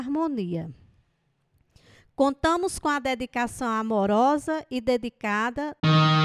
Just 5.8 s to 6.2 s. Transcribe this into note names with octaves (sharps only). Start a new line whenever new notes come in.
D#3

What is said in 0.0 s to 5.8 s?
harmonia. Contamos com a dedicação amorosa e dedicada